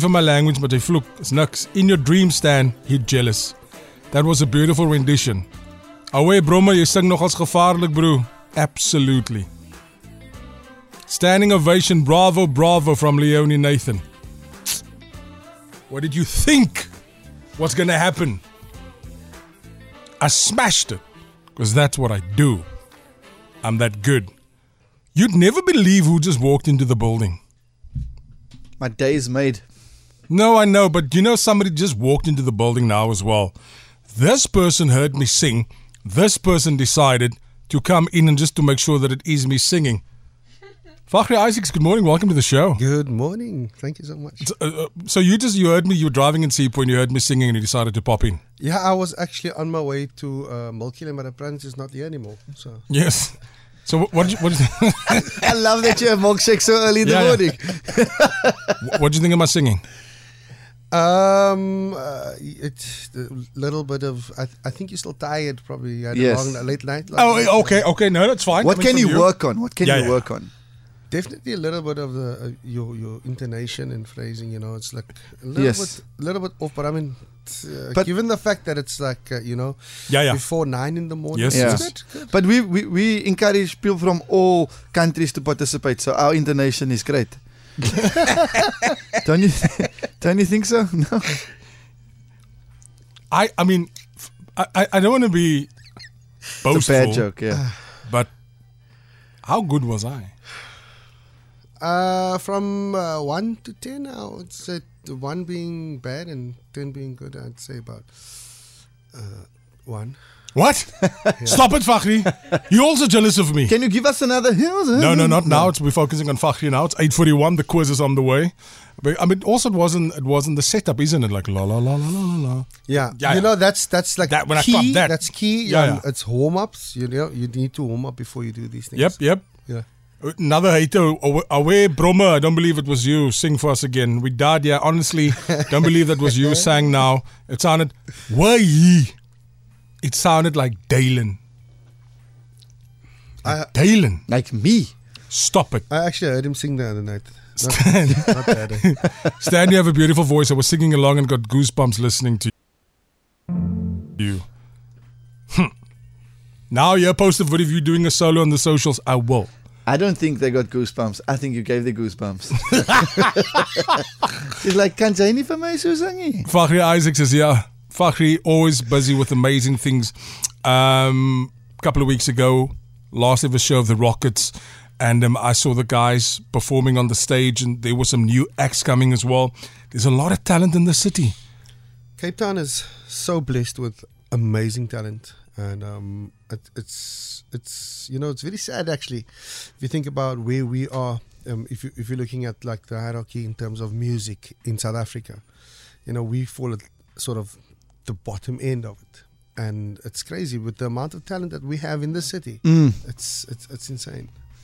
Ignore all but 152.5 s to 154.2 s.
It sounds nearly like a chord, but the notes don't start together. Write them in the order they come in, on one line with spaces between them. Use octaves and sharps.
F3 D3 A3 F2